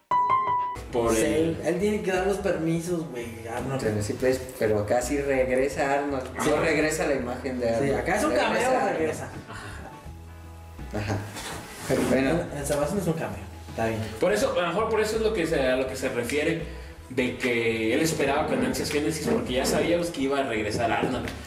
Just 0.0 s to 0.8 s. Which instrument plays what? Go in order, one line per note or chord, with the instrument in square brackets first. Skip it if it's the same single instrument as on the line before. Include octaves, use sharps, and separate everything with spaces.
[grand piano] B5
C6
B5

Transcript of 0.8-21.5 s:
por Sí, el. él, él tiene que dar los permisos, güey. Arnold. Pero sí, pues, pero acá sí regresa Arnold. Sí. No regresa la imagen de Arnold. Sí, acá es un cameo, Arnold. regresa. Ajá. Pero Bueno. en, en Salvación es un cameo. Está bien. Por eso, a lo mejor por eso es lo que se, a lo que se refiere de que él esperaba con ansias Génesis porque ya sabíamos que iba a regresar Arnold.